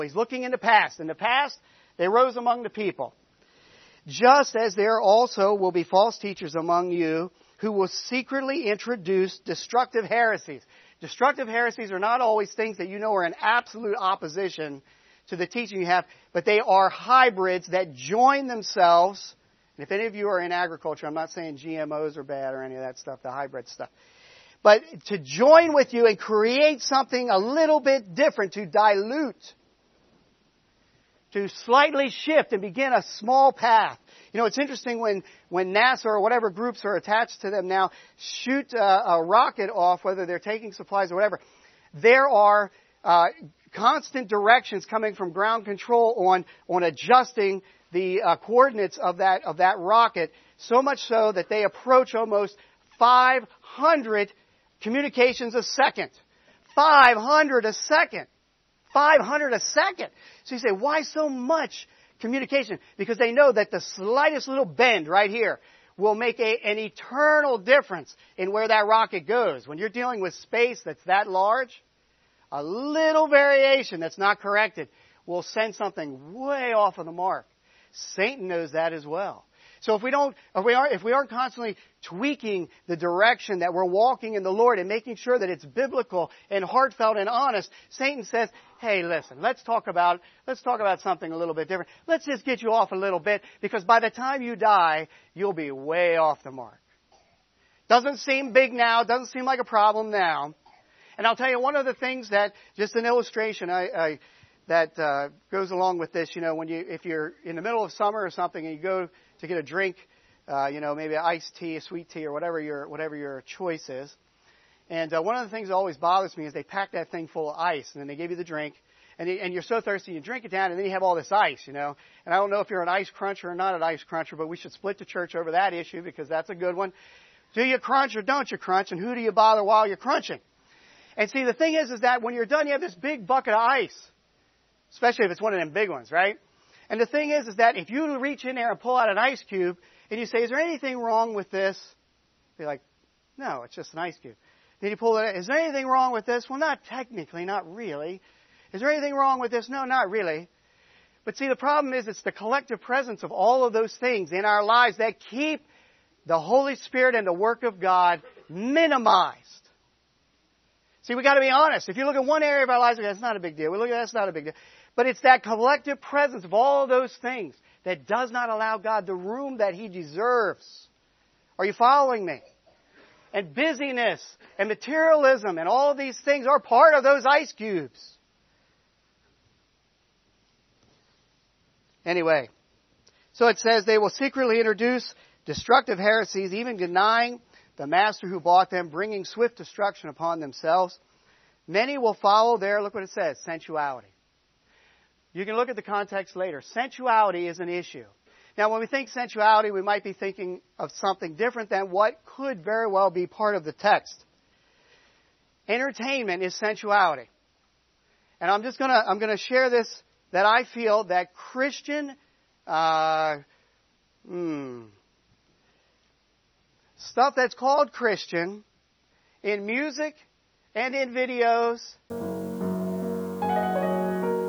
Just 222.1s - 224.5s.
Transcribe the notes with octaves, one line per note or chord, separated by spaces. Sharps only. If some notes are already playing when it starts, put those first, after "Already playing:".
Already playing: F#1 A#3
F#1
F#2
A#3
F#2 G#5
F#5
D#5
F#5
C#5
F#3 D#5
A#3 A#4